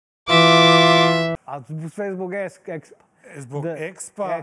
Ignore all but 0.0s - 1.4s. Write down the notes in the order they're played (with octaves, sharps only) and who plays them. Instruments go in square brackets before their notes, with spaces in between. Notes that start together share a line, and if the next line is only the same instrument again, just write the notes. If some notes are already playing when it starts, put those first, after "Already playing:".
[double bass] E3 [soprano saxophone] F4 [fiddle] E5 [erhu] D6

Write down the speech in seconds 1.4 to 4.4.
A sve zbog Expa. zbog Da, Expa